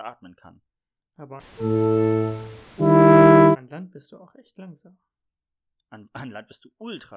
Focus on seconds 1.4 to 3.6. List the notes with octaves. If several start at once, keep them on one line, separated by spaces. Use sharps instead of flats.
A2 A4
D#3 G3 E4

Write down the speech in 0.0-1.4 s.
atmen kann. Aber